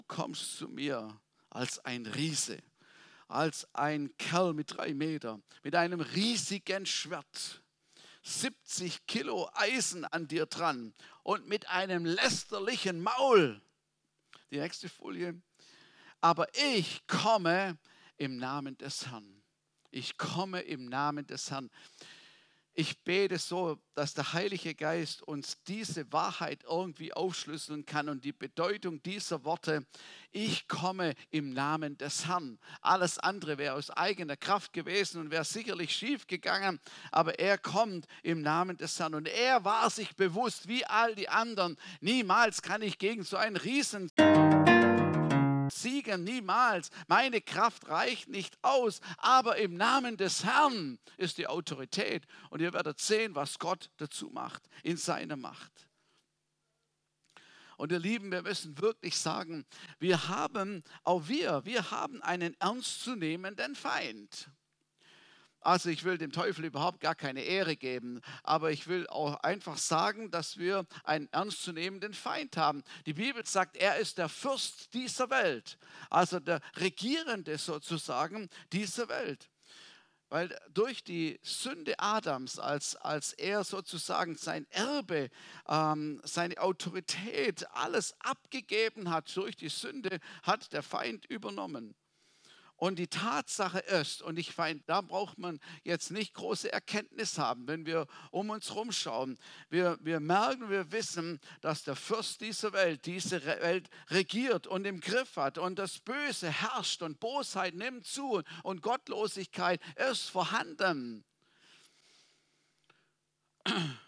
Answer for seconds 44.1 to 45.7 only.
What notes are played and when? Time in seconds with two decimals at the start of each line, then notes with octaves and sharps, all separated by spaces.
44.18 G2 D#4
44.35 D#3
44.51 G2
44.67 A#3 F4
44.82 G2
44.98 D#3
45.14 D#2
45.30 C#3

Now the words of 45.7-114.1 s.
siegen, niemals. Meine Kraft reicht nicht aus, aber im Namen des Herrn ist die Autorität und ihr werdet sehen, was Gott dazu macht in seiner Macht. Und ihr Lieben, wir müssen wirklich sagen, wir haben, auch wir, wir haben einen ernstzunehmenden Feind. Also ich will dem Teufel überhaupt gar keine Ehre geben, aber ich will auch einfach sagen, dass wir einen ernstzunehmenden Feind haben. Die Bibel sagt, er ist der Fürst dieser Welt, also der Regierende sozusagen dieser Welt. Weil durch die Sünde Adams, als, als er sozusagen sein Erbe, ähm, seine Autorität, alles abgegeben hat durch die Sünde, hat der Feind übernommen. Und die Tatsache ist, und ich meine, da braucht man jetzt nicht große Erkenntnis haben, wenn wir um uns rumschauen. Wir, wir merken, wir wissen, dass der Fürst dieser Welt diese Welt regiert und im Griff hat und das Böse herrscht und Bosheit nimmt zu und Gottlosigkeit ist vorhanden.